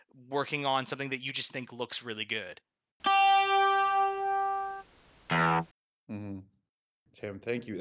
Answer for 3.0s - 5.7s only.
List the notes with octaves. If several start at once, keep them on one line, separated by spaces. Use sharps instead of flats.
G4
E2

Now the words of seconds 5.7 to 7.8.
mm-hmm. Tim, thank you.